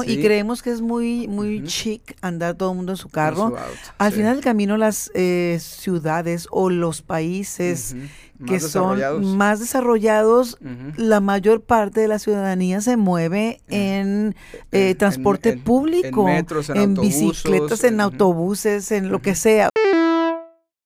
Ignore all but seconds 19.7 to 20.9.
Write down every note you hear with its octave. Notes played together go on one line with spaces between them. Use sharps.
A4
G4
E4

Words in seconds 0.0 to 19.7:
Y creemos que es muy, muy chic andar todo el mundo en su carro. Al final del camino, las eh, ciudades o los países que son más desarrollados, la mayor parte de la ciudadanía se mueve en, eh, transporte público, en, bicicletas, en autobuses, en lo que sea.